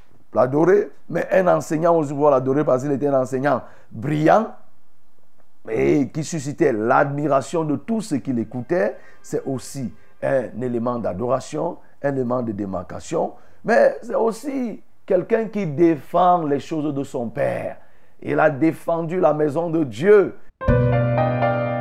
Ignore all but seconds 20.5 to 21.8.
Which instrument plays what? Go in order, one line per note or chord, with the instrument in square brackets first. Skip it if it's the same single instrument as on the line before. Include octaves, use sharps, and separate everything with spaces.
[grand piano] C5
[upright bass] B2 [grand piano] B4 D5
[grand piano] D5 F5
D#5 G5
D5 F5